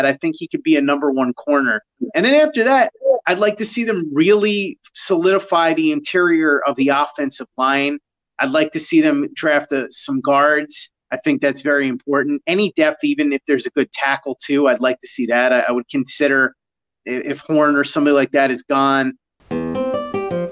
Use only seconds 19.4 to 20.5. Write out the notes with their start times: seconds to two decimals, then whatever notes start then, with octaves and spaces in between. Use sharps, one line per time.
19.51 E2
19.75 C4
19.94 D5
20.14 G4
20.31 F3